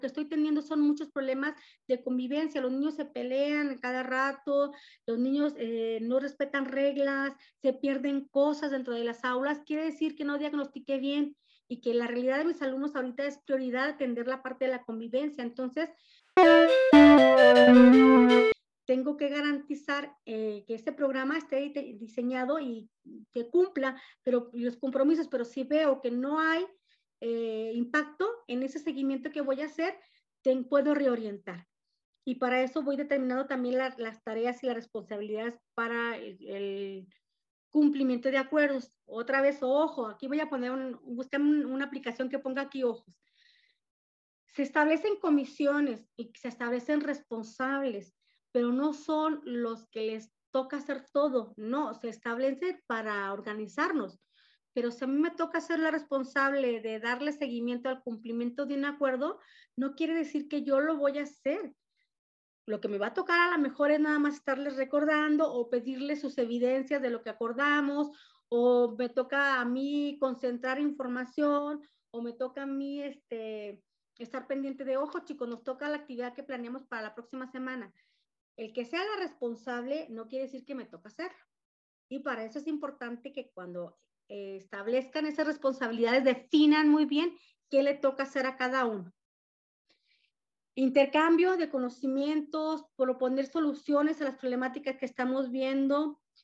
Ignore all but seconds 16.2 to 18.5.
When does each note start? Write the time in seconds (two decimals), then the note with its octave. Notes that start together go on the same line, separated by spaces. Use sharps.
16.37 F#4
16.43 E4 D5
16.67 C5
16.92 D4 E5
17.17 C4 E5
17.36 D5
17.43 B3
17.55 D5
17.67 B3
17.73 C5
17.92 C4 A4
18.17 B3
18.29 A4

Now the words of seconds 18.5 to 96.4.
tengo que garantizar eh, que este programa esté diseñado y que cumpla pero, los compromisos, pero si veo que no hay eh, impacto en ese seguimiento que voy a hacer, puedo reorientar. Y para eso voy determinando también las tareas y las responsabilidades para el, cumplimiento de acuerdos. Otra vez, ojo, aquí voy a poner, un, buscar una aplicación que ponga aquí ojos. Se establecen comisiones y se establecen responsables, pero no son los que les toca hacer todo, no, se establece para organizarnos pero si a mí me toca ser la responsable de darle seguimiento al cumplimiento de un acuerdo, no quiere decir que yo lo voy a hacer. Lo que me va a tocar a lo mejor es nada más estarles recordando o pedirles sus evidencias de lo que acordamos, o me toca a mí concentrar información, o me toca a mí este, estar pendiente de, ojo chicos, nos toca la actividad que planeamos para la próxima semana. El que sea la responsable no quiere decir que me toca hacerlo. Y para eso es importante que cuando eh, establezcan esas responsabilidades, definan muy bien qué le toca hacer a cada uno. Intercambio de conocimientos, proponer soluciones a las problemáticas que estamos viendo,